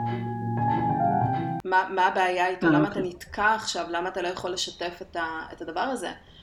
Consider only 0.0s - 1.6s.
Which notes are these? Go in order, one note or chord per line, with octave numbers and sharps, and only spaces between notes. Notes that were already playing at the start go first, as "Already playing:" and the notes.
Already playing: A#2 G#5
F#3
F#3
A#2
C#3 G#5
A5
E3 G#5
C#3 G5
F5
G3
F#5
C3 G5
E3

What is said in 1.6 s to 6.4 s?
מה, מה הבעיה איתו, אה, למה אוקיי. אתה נתקע עכשיו, למה אתה לא יכול לשתף את, ה, את הדבר הזה.